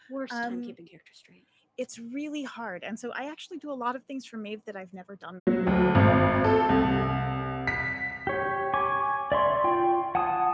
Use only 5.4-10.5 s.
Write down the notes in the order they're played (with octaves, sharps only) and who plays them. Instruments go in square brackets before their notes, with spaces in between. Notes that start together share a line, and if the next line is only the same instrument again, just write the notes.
[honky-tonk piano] F#3
D2
G#1
A4
C2
B6
[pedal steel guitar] G4 C#5
G#5 C#6 D6
D5 E5 C6 C#6
F4 G5
F#5 G#5 A5 D#6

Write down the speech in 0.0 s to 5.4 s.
Worst time Um, keeping characters straight. It's really hard, and so I actually do a lot of things for Maeve that I've never done